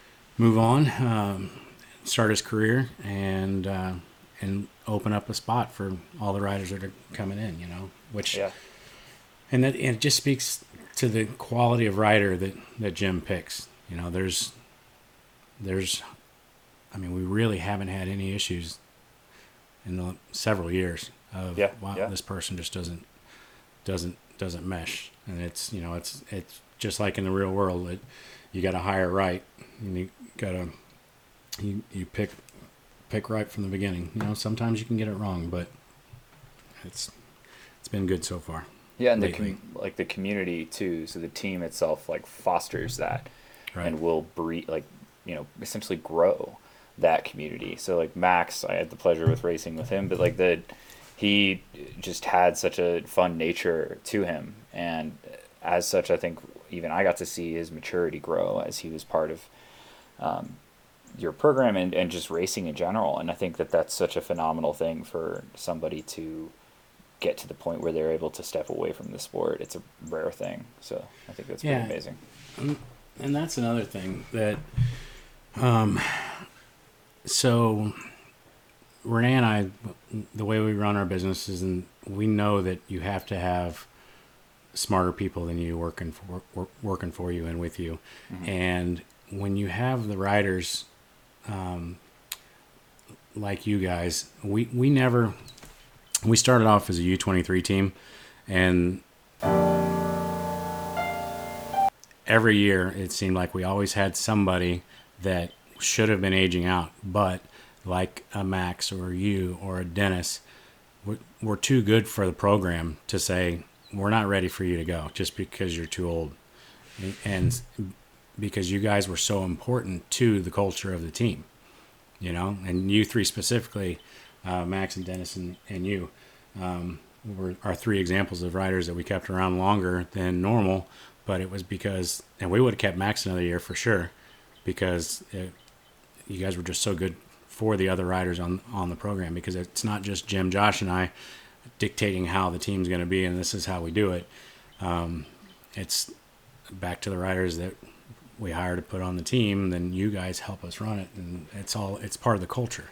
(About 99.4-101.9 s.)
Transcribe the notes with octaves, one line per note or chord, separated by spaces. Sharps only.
F2 D3 G3 A#3 D5
F5
G5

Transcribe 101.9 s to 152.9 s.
every year it seemed like we always had somebody that should have been aging out, but like a Max or you or a Dennis, we're, we're too good for the program to say we're not ready for you to go just because you're too old, and because you guys were so important to the culture of the team, you know, and you three specifically, uh, Max and Dennis and, and you. Um, were our three examples of riders that we kept around longer than normal, but it was because, and we would have kept Max another year for sure, because it, you guys were just so good for the other riders on on the program. Because it's not just Jim, Josh, and I dictating how the team's going to be, and this is how we do it. Um, it's back to the riders that we hire to put on the team. Then you guys help us run it, and it's all it's part of the culture,